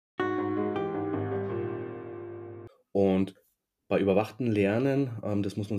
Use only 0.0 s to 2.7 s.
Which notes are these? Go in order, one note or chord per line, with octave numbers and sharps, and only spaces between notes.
G#2 F#4
G#2
G#3
E3 G4
G#2
G#1
G3
A#2